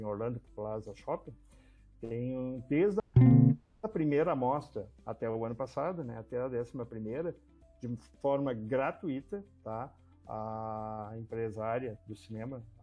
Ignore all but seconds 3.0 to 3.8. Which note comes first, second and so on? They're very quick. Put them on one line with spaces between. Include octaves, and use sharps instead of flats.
B2 C4 A#3 D3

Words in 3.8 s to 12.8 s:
a primeira amostra até o ano passado, né, até a décima primeira, de forma gratuita, tá? A empresária do cinema,